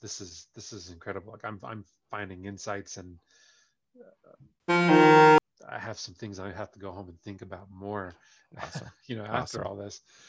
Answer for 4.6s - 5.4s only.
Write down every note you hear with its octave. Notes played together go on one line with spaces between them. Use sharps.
F3
D#3